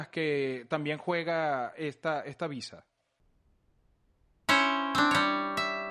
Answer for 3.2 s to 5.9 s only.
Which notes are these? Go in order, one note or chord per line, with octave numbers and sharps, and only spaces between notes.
C#4 E4 C5 C#5
C4 D4
G3 C#5
E5